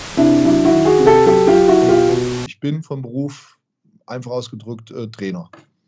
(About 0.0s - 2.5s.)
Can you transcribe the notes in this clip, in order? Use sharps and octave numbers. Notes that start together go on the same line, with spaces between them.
C3 D4 E4
F#3 D4 E4
E4 F#4
D#3
F#4 G#4
C3
G4 A4
F#3 G4 A4
F4 G4
F#3
E4 F#4
B2
F4 G4
B2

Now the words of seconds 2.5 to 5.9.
Ich bin vom Beruf einfach ausgedrückt äh, Trainer.